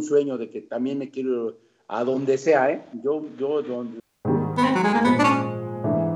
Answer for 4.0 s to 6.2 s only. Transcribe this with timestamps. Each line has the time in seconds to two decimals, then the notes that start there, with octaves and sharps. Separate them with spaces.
4.25 G#2 D#3 G3
4.57 B3
4.64 C4
4.75 F#3
4.84 G#3
4.94 A#3
5.04 A#2 F3 G#3 B3
5.19 D4
5.24 C#4
5.84 G#2 E3 A3 D4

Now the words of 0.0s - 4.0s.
sueño, de que también me quiero a donde sea, ¿eh? yo, yo donde,